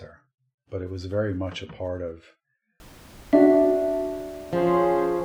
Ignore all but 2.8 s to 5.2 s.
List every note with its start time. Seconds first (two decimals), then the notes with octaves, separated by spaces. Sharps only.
3.33 D4 F#4 E5
4.53 F3 C#4 G#4 C5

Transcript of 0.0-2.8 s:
her. But it was very much a part of